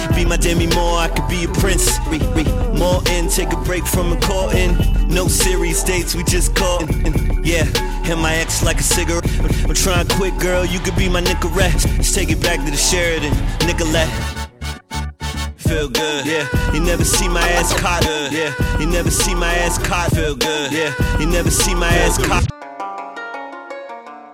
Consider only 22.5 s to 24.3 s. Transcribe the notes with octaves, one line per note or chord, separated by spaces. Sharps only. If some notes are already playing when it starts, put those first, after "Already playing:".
Already playing: D4
C#3
G3
C#3
A#4
C#4
F4
C#5
A#3
D3